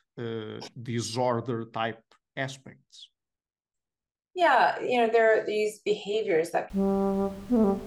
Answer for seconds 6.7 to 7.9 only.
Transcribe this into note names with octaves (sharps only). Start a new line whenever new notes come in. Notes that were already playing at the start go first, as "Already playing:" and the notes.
G3
B3
A3
G3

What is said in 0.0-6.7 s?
uh, disorder type aspects? Yeah, you know, there are these behaviors that